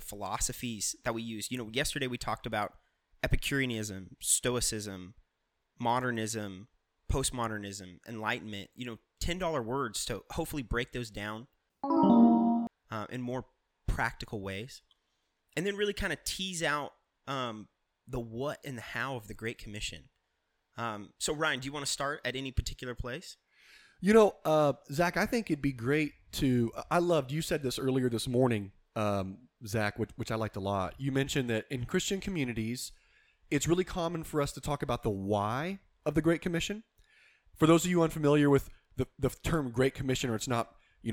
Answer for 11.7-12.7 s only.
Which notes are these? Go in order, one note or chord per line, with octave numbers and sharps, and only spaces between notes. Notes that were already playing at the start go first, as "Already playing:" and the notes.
C#4
E4
D#4
G3
A#3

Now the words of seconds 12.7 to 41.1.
uh, in more practical ways. And then really kind of tease out um, the what and the how of the Great Commission. Um, so, Ryan, do you want to start at any particular place? You know, uh, Zach, I think it'd be great to. I loved, you said this earlier this morning, um, Zach, which, which I liked a lot. You mentioned that in Christian communities, it's really common for us to talk about the why of the Great Commission. For those of you unfamiliar with the, the term Great Commission, or it's not, you